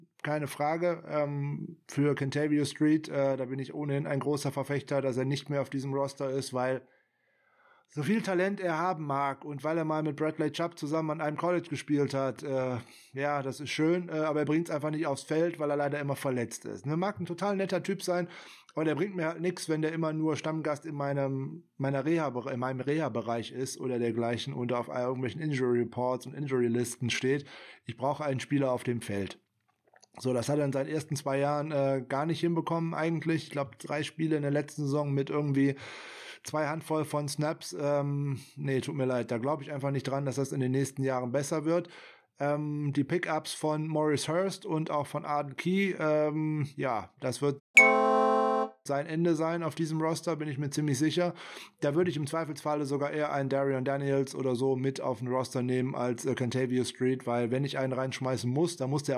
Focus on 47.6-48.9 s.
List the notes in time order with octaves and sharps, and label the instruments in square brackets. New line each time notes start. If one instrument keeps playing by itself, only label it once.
[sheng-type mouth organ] A3 C4 [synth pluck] C#7